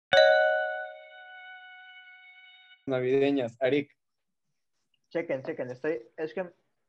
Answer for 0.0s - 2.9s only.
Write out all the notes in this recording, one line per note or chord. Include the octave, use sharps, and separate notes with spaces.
C#5 D#5 F#5